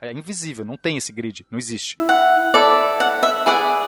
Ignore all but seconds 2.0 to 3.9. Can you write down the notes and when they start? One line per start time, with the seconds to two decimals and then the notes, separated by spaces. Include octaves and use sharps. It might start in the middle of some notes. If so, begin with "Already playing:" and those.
Already playing: E4
2.09 F#5
2.54 E4 A4 D5
3.00 F#5
3.23 E5
3.46 E4 G#4 D5 F#5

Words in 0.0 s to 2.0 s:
É invisível, não tem esse grid, não existe.